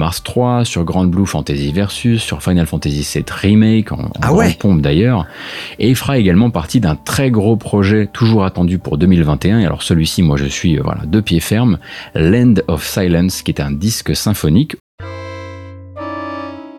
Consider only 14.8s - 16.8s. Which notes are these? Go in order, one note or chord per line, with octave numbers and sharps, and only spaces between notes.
F#2 E4 C5
C#4 D#4 E4 D5